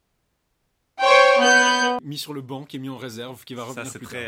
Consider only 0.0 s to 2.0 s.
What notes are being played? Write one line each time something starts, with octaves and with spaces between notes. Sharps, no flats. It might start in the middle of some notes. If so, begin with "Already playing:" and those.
C5 C#5 G5
B3 G6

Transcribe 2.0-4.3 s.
mis sur le banc, qui est mis en réserve, qui va Ça, revenir c'est plus très